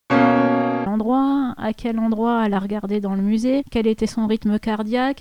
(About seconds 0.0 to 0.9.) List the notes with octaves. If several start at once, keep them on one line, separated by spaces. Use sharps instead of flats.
B2 A#3 C#4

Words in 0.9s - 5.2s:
endroit, à quel endroit elle a regardé dans le musée, quel était son rythme cardiaque,